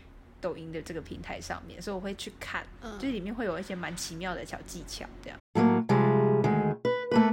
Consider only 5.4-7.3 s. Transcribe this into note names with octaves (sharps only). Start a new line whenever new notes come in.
A2 F#3 A3 A#3
C3 F3 G3 G#3
D2 D#3 G#3
B4
A3 A#3 B4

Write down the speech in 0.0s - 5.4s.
抖音的这个平台上面，所以我会去看，就是里面会有一些蛮奇妙的小技巧，这样。